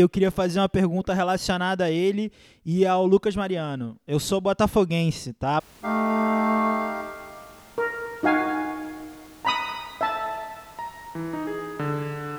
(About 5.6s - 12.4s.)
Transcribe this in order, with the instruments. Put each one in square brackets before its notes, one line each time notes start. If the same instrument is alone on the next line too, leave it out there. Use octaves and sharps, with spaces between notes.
[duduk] A3 [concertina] D#4 G4 F5
[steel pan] A#4
D#4 F#4 F5 G#5
A#5 B5 D#6
E5 A5
[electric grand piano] A#5
E3
D#4
G#4
D3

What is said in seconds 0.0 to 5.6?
Eu queria fazer uma pergunta relacionada a ele e ao Lucas Mariano. Eu sou botafoguense, tá?